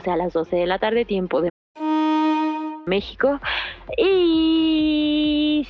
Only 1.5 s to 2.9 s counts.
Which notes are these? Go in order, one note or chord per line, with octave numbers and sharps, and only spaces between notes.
D#4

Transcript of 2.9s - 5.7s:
México. Y